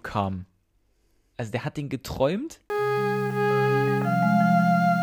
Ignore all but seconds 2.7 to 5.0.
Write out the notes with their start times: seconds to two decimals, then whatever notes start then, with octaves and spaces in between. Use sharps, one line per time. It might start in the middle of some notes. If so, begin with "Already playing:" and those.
Already playing: G#4
2.78 C3
2.97 G3
3.15 C3
3.32 G3 G#4
3.51 C3
3.69 C#4
3.88 G3
4.04 F3 F5
4.22 G#3
4.41 F3
4.60 F3